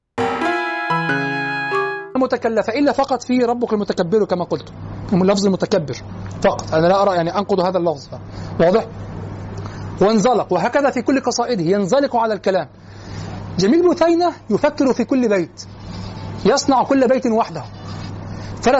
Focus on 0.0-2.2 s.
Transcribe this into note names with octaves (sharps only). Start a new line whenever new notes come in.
F1 B1 A#4 F#5 G5
E4 F4 G#5
E3 B5 E6
C#3 F#6
G4 C#6 D6